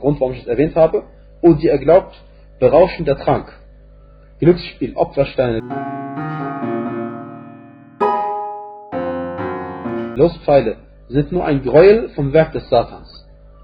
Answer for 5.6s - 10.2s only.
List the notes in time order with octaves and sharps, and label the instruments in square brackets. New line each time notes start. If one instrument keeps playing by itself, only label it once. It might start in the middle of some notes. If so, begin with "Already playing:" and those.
Already playing: [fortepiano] B2
C#3
D#3
C#3
A#2
A#2
[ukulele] G#4 D#5 G#5 B5
[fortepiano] F2
F#2
A#2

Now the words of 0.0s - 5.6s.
Grund, warum ich es erwähnt habe, und die er glaubt, berauschender Trank, Glücksspiel, Opfersteine,